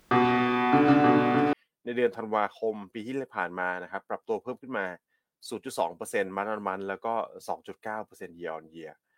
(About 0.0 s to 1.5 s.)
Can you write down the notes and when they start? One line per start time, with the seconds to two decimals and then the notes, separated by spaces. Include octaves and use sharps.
0.11 B2
0.73 D3
0.88 D3
1.04 B2
1.35 D3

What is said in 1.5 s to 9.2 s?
ในเดือนธันวาคมปีที่ผ่านมานะครับปรับตัวเพิ่มขึ้นมา 0.2%มันออนมันแล้วก็ 2.9% year on year